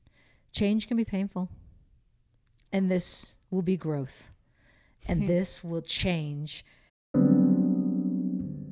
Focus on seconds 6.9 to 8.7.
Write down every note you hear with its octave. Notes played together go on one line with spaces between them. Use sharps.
D3 F#3 G3 B3 C4 D4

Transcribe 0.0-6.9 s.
change can be painful, and this will be growth, and this will change